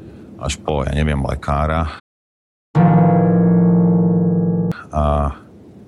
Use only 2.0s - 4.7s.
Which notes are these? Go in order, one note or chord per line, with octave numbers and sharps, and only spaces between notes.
A1 D#3 F3